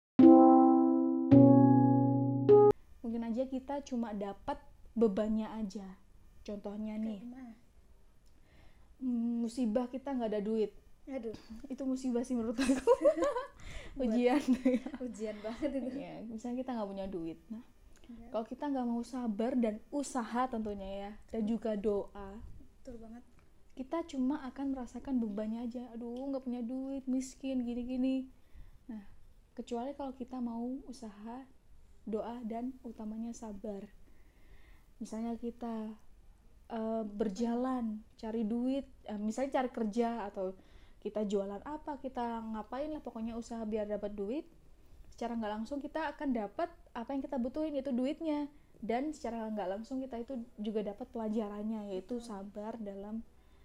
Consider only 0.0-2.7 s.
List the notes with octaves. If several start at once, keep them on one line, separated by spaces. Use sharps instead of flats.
C4 E4
B2 C#4
G#4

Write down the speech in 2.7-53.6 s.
mungkin aja kita cuma dapat bebannya aja. Contohnya nih. mm, musibah kita nggak ada duit. Aduh. Itu musibah sih menurut aku. Ujian. Ujian banget itu. Ya misalnya kita nggak punya duit. Nah Ya, kalau kita nggak mau sabar dan usaha tentunya ya dan juga doa betul banget. kita cuma akan merasakan bebannya aja. Aduh nggak punya duit miskin gini-gini. Nah kecuali kalau kita mau usaha doa dan utamanya sabar. Misalnya kita eh, berjalan cari duit eh, misalnya cari kerja atau kita jualan apa kita ngapain lah pokoknya usaha biar dapat duit secara nggak langsung kita akan dapat apa yang kita butuhin itu duitnya. Dan secara nggak langsung kita itu juga dapat pelajarannya yaitu sabar dalam